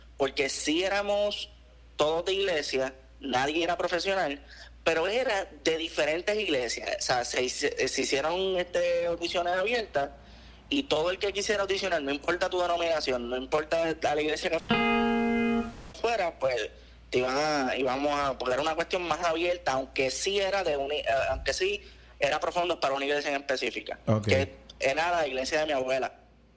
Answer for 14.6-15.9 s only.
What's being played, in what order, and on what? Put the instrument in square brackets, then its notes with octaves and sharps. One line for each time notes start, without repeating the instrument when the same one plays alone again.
[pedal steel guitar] A#3 G#4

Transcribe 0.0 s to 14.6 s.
porque sí éramos todos de iglesia, nadie era profesional, pero era de diferentes iglesias. O sea, se, hice- se hicieron este, audiciones abiertas y todo el que quisiera audicionar, no importa tu denominación, no importa la iglesia que